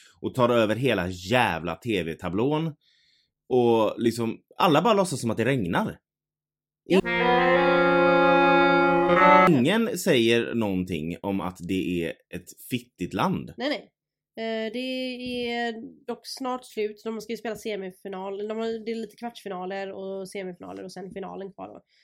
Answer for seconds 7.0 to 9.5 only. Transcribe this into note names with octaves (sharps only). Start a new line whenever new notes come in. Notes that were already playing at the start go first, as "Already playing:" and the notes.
F3 A#3
B3
C4
C#4
F3
F#3 D4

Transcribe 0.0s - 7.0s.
och tar över hela jävla TV-tablån. Och liksom, alla bara låtsas som att det regnar. Ja.